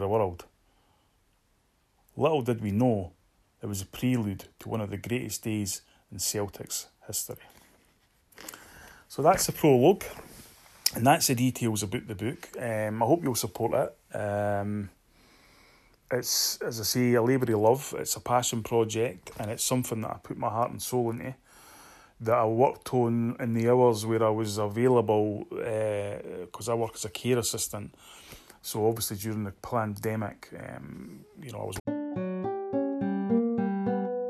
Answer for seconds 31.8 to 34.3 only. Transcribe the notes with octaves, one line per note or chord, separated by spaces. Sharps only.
D4
F#3
G4
C#4
G3
A#3
G3
B3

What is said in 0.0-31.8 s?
the world. Little did we know it was a prelude to one of the greatest days in Celtic's history. So that's the prologue, and that's the details about the book. Um, I hope you'll support it. Um, it's, as I say, a labour of love. It's a passion project, and it's something that I put my heart and soul into. That I worked on in the hours where I was available, because uh, I work as a care assistant so obviously during the pandemic, um, you know, I was